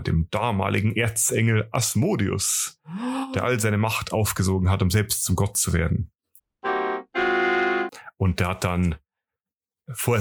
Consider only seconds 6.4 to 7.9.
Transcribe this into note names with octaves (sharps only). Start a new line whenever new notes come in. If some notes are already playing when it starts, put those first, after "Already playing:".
G3 A#3 C4 D#4 F#4 G4
G#3 C4 F4 F#4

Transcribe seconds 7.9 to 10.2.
Und der hat dann vor